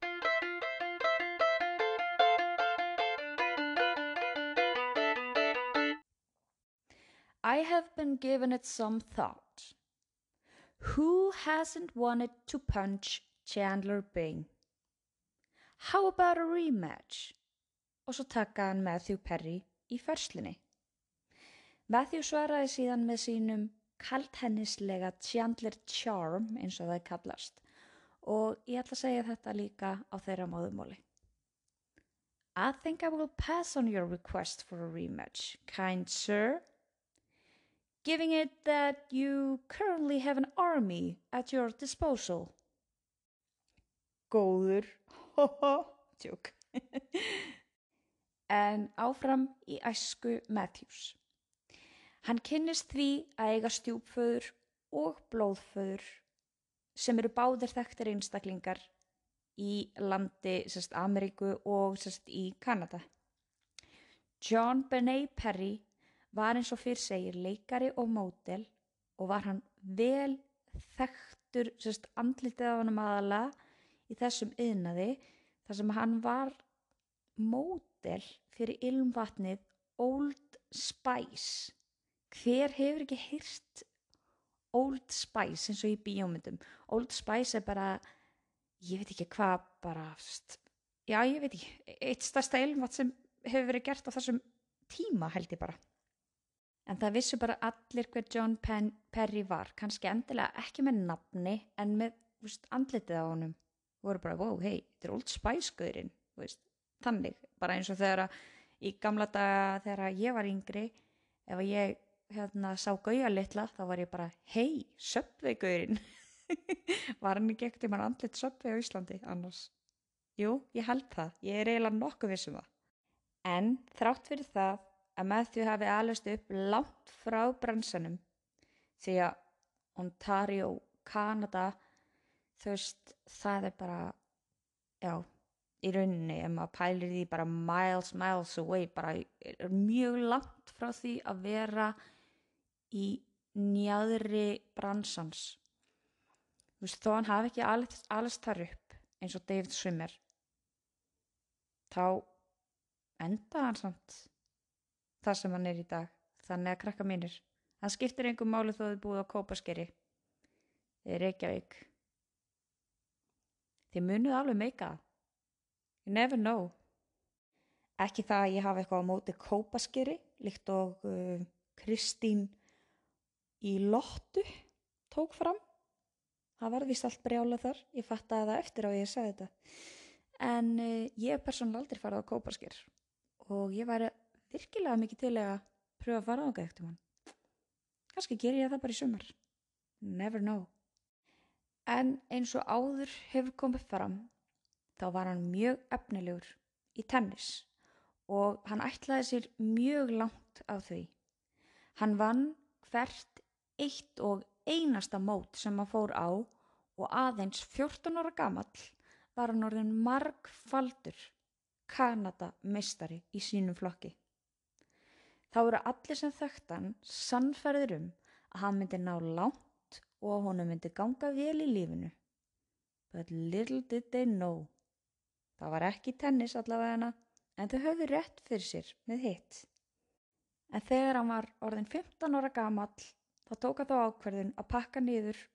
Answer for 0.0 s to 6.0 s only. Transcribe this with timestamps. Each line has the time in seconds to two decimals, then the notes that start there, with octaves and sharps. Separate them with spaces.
0.02 F4
0.22 C5 E5
0.42 F4
0.62 C5 E5
0.80 F4
1.00 C5 E5
1.20 F4
1.39 C5 E5
1.60 F4
1.79 A4 C5 F5
1.99 F4
2.19 A4 C5 F5
2.38 F4
2.58 A4 C5 F5
2.78 F4
2.98 A4 C5 F5
3.18 D4
3.38 F4 B4
3.57 D4
3.76 F4 B4
3.96 D4
4.16 F4
4.21 B4
4.36 D4
4.56 F4 B4
4.75 B3
4.95 D4 A4 E5
5.16 B3
5.35 D4 A4 E5
5.54 B3
5.74 D4 A4 E5